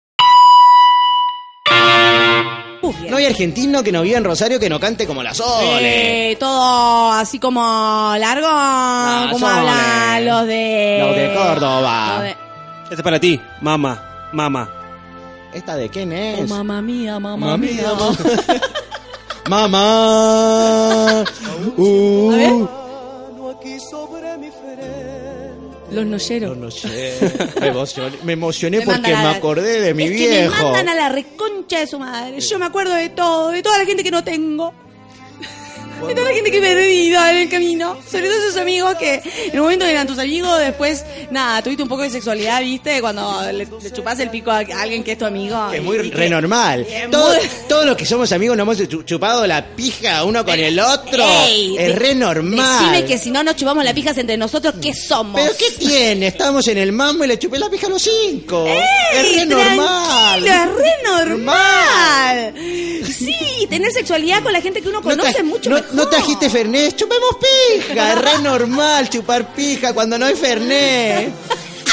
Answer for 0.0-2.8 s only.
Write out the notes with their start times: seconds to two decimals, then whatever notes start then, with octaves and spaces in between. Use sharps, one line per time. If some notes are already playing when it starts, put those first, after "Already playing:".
0.20 B5
1.67 F4 D5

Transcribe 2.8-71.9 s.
juzguen. No hay argentino que no viva en Rosario que no cante como la Sole. Eh, todo así como largo, como Sole. hablan los de... Los de Córdoba. los de- Este es para ti, mamá, mamá. ¿Esta de quién Oh, es? mamá mía, mamá, Mamá mía. mía, Mamá. Uh. A ver. Los noyeros. No sé. Me emocioné, me emocioné Me porque me acordé de mi es que viejo. me mandan a la reconcha de su madre. Yo me acuerdo de todo, de toda la gente que no tengo. De toda la gente que he perdido en el camino. Sobre todo esos amigos que en un momento eran tus amigos, después, nada, tuviste un poco de sexualidad, ¿viste? Cuando le, le chupás el pico a alguien que es tu amigo. Que es muy y que- re normal. y es Todo- muy- Todos los que somos amigos nos hemos chu- chupado la pija uno con el otro. Ey, es re normal. Decime que si no nos chupamos las pijas entre nosotros, ¿qué somos? ¿Pero qué tiene? Estábamos en el mambo y le chupé la pija a los cinco. ¡Ey, es re normal. tranquilo, es re normal. Sí, tener sexualidad con la gente que uno No conoce tra- mucho no, mejor. No trajiste Fernet, chupemos pija. Es re normal chupar pija cuando no hay Fernet.